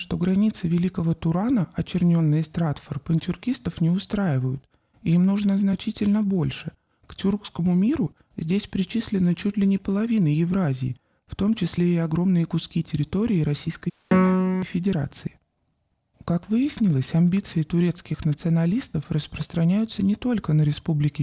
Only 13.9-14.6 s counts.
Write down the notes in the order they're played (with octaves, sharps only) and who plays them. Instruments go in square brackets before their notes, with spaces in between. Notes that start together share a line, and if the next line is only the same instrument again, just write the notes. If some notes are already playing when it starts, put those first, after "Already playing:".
[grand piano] F#3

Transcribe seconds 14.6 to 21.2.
Федерации. Как выяснилось, амбиции турецких националистов распространяются не только на республики